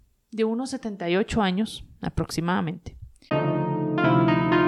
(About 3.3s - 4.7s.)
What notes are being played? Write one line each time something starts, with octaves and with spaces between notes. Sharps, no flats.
D2 C#3 F3 A3 D#4
F4
D2 C3 F3 E4
D#4
D#4 F4